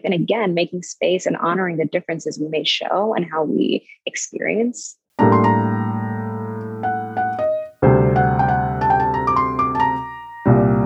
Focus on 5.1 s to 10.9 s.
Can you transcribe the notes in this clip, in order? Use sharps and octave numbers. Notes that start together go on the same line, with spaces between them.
A2 G3 A#3 D4 A#5
C6
A#5
F#5
F#5
D#5
D2 C3 G3 C4 C5
F#5
G5
F#5
A5
G5
A5
A#5
D6
C6
D6
A5
A#5
C2 A#2 G3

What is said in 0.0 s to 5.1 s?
And again, making space and honoring the differences we may show and how we experience